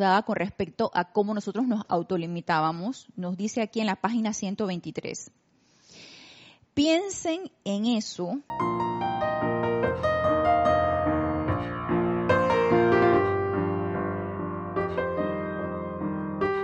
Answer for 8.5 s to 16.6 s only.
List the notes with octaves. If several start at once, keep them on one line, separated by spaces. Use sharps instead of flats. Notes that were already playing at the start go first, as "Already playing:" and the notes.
Already playing: C2 A#5
A#2 F3 C6
A#5
C2 G5
D#5
A#2 F3 A#4
A#4
F1 C5
D#5
D#2 D#3 D#5
F5
F1 D#5
D#2 D#3
A#1
A#2 F3
A#1 C5
A#4
A#2 F3 F4
G4
F4
G1 G4
G2 F3
G1
G2 F3
F2 G4
C5
D#3 G3 D#5
F2
D#3 G3
G4